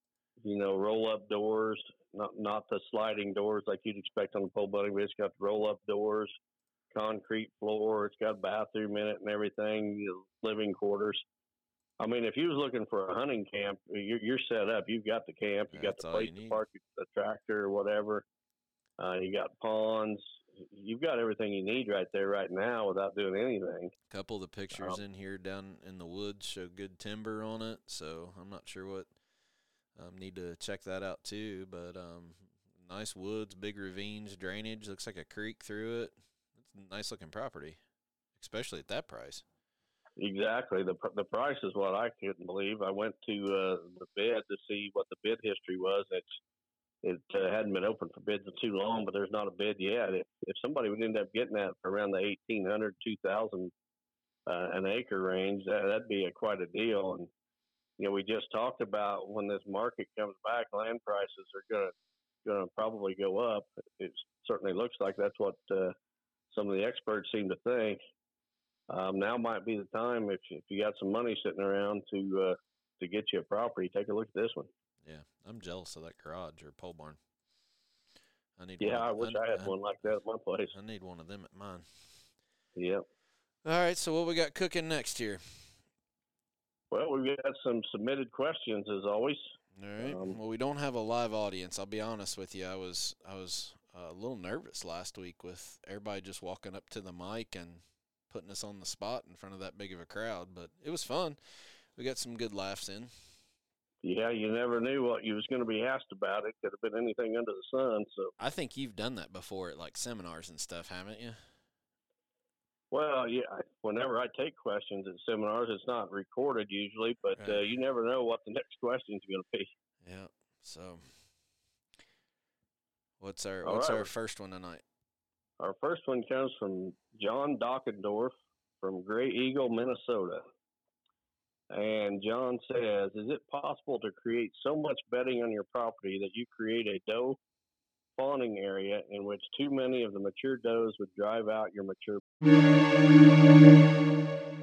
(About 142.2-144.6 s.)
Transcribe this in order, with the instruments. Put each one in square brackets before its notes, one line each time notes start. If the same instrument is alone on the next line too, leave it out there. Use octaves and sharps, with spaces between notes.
[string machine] D#3 D4 C#5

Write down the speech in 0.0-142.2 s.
you know, roll up doors, not not the sliding doors like you'd expect on the pole building, but it's got roll up doors, concrete floor. It's got a bathroom in it and everything. Living quarters. I mean, if you was looking for a hunting camp, you're, you're set up. You've got the camp. You got the place to park the tractor or whatever. Uh, you got ponds. You've got everything you need right there, right now, without doing anything. A couple of the pictures um, in here down in the woods show good timber on it, so I'm not sure what. Um, need to check that out too. But um, nice woods, big ravines, drainage. Looks like a creek through it. It's a nice looking property, especially at that price. Exactly. The the price is what I couldn't believe. I went to uh, the bid to see what the bid history was. It's it uh, hadn't been open for bids in too long, but there's not a bid yet. If if somebody would end up getting that around the eighteen hundred, two thousand uh, an acre range, that, that'd be a, quite a deal. And you know, we just talked about when this market comes back, land prices are going to going to probably go up. It certainly looks like that's what uh, some of the experts seem to think. Um, now might be the time if if you got some money sitting around to uh, to get you a property. Take a look at this one. Yeah, I'm jealous of that garage or pole barn. I need. Yeah, I wish I had one like that at my place. I need one of them at mine. Yep. All right, so what we got cooking next here? Well, we've got some submitted questions as always. All right. Um, well, we don't have a live audience. I'll be honest with you. I was I was uh, a little nervous last week with everybody just walking up to the mic and putting us on the spot in front of that big of a crowd, but it was fun. We got some good laughs in. Yeah, you never knew what you was going to be asked about. It could have been anything under the sun. So, I think you've done that before at like seminars and stuff, haven't you? well, yeah. Whenever I take questions at seminars, it's not recorded usually, but uh, you never know what the next question's going to be. Yeah. So, what's our All what's right. our first one tonight? Our first one comes from John Dockendorf from Grey Eagle, Minnesota. And John says, Is it possible to create so much bedding on your property that you create a doe fawning area in which too many of the mature does would drive out your mature